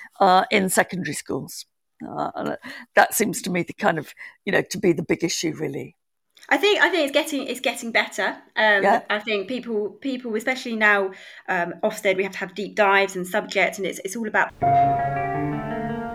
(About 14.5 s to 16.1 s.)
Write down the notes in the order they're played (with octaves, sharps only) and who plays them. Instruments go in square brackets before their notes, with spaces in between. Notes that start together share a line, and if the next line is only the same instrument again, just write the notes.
[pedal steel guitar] C#3 [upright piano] F5
[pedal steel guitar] C#3
C#4
G4
D3
A3
A#3
A#3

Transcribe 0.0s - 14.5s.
uh, in secondary schools. Uh, that seems to me the kind of you know to be the big issue really. I think I think it's getting it's getting better. Um, yeah. I think people people especially now um, Ofsted we have to have deep dives and subjects and it's it's all about